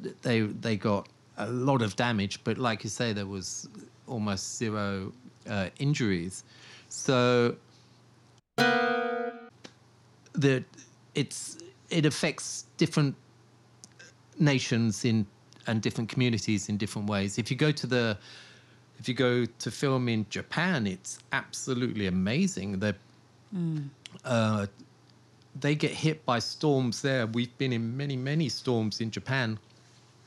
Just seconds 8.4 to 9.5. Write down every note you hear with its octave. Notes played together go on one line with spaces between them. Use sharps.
A#3 B3